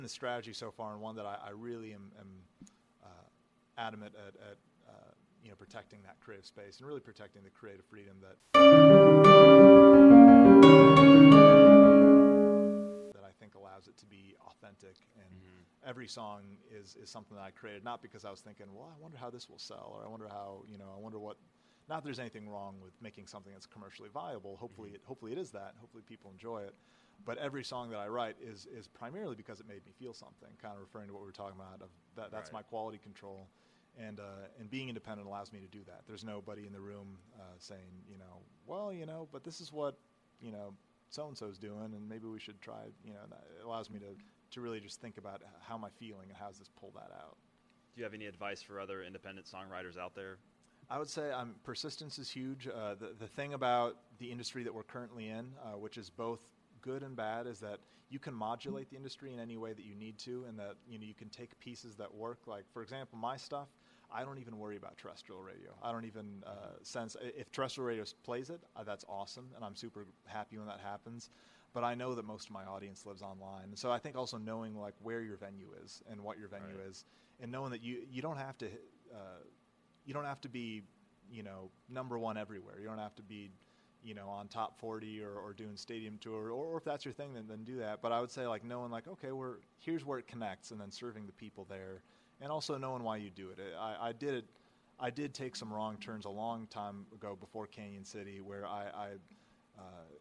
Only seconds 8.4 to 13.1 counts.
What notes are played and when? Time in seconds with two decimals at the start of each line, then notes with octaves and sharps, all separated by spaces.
8.54 C#4 D5
8.72 D#3
8.89 G3
9.07 D#3
9.24 G3 D5
9.41 C#4
9.59 G3
9.76 C#4
9.93 C#4
10.10 A#3
10.28 C#4
10.45 G3
10.63 D#3 C#5
10.80 D#3
10.97 C#4 C#5
11.14 D#3
11.31 G#3 D5
11.48 C#4
11.66 G#3
11.84 C#4
12.01 G#3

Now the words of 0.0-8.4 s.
the strategy so far, and one that I, I really am, am uh, adamant at, at uh, you know protecting that creative space and really protecting the creative freedom that,